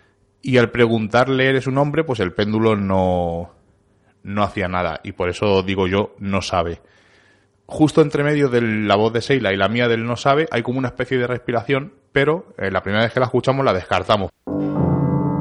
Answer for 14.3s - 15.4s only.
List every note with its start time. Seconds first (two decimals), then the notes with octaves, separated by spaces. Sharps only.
14.47 G1
14.75 F2 C#3
15.04 G1